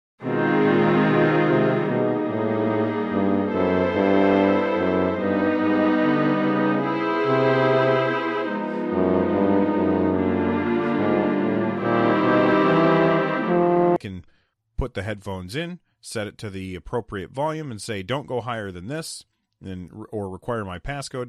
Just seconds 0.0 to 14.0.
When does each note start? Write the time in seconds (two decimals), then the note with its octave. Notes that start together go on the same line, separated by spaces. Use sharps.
0.23 B2 D#3 G#3 C4 F4 G#4
0.65 A#2
1.06 B2
1.48 C3
1.89 B2 G3 A#3 D#4 G#4
2.31 A2
3.13 G2
3.54 F#2 B3 E4 A4 C5
3.96 G2
4.79 F#2
5.19 G2 G3 B3 D#4
5.61 G#2
6.03 D3
6.44 C#3
6.85 B3 E4 G#4 C5
7.26 C3
8.51 F3 G#3 B3 D#4
8.93 F#2
9.33 G2
9.76 F#2
10.17 D3 G3 A#3 D4 F4
10.99 G#2
11.40 A2
11.82 A#2 D#3 G3 C4 E4 G4
12.23 B2
12.65 E3
13.47 D#3 F3 F#3 A3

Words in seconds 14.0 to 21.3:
can put the headphones in set it to the appropriate volume, and say, don't go higher than this, and, or require my passcode